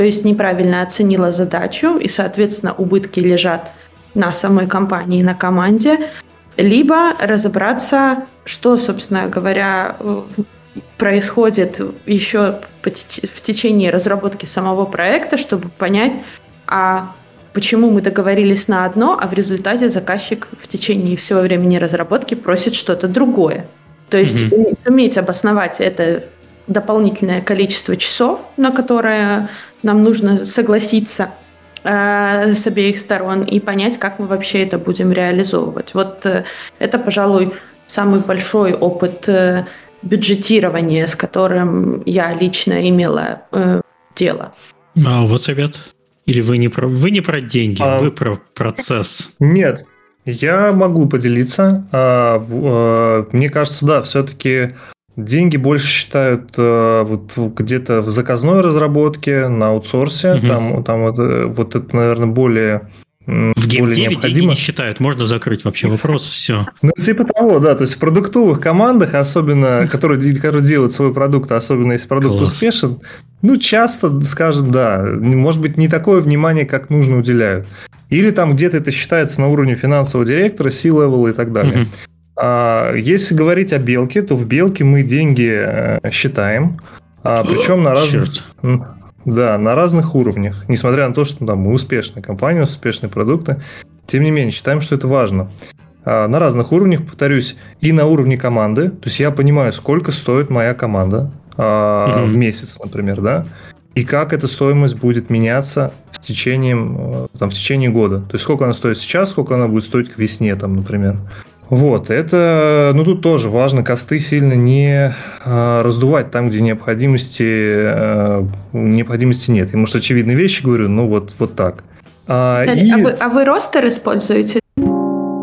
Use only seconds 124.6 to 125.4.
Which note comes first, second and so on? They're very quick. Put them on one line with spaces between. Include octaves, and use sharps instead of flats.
C#4 F4 G3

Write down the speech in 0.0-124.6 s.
есть неправильно оценила задачу, и, соответственно, убытки лежат на самой компании, на команде, либо разобраться, что, собственно говоря, происходит еще в течение разработки самого проекта, чтобы понять, а почему мы договорились на одно, а в результате заказчик в течение всего времени разработки просит что-то другое. То есть mm-hmm. суметь обосновать это дополнительное количество часов, на которое нам нужно согласиться э, с обеих сторон и понять, как мы вообще это будем реализовывать. Вот э, это, пожалуй, самый большой опыт э, бюджетирования, с которым я лично имела э, дело. А у вас совет? Или вы не про, вы не про деньги, а, вы про процесс? Нет, я могу поделиться. А, а, мне кажется, да, все-таки деньги больше считают а, вот где-то в заказной разработке, на аутсорсе. Угу. Там, там вот, вот это, наверное, более в Game деньги не считают, можно закрыть вообще вопрос, все. Ну, типа того, да, то есть в продуктовых командах, особенно, которые, которые делают свой продукт, особенно если продукт Класс. успешен, ну, часто скажем, да, может быть, не такое внимание, как нужно уделяют. Или там где-то это считается на уровне финансового директора, C-level и так далее. Угу. А, если говорить о белке, то в белке мы деньги э, считаем, а, причем на разных... Да, на разных уровнях. Несмотря на то, что там, мы успешная компания, успешные продукты, тем не менее, считаем, что это важно. А, на разных уровнях, повторюсь, и на уровне команды. То есть я понимаю, сколько стоит моя команда угу. в месяц, например, да, и как эта стоимость будет меняться с течением, э, там, в течение года. То есть сколько она стоит сейчас, сколько она будет стоить к весне, там, например. Вот, это, ну тут тоже важно косты сильно не э, раздувать там, где необходимости, э, необходимости нет. Я, может, очевидные вещи говорю, но вот, вот так. А, и... а, вы, а вы ростер используете